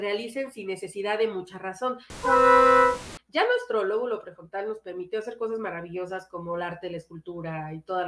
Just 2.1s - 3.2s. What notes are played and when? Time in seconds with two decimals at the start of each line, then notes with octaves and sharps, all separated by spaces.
2.25 C4 B4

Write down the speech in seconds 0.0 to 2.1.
realicen sin necesidad de mucha razón.